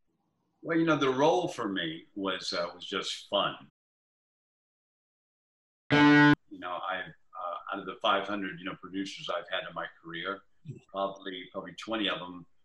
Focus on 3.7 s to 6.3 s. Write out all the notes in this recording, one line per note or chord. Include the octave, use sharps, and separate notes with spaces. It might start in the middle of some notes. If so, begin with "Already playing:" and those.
D3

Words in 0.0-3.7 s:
Well, you know, the role for me was uh, was just fun.